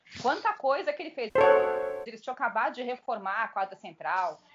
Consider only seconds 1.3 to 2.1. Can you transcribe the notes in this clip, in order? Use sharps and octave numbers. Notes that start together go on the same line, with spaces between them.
A4 C5 C#5 F#5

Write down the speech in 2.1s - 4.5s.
Eles tinham acabado de reformar a quadra central.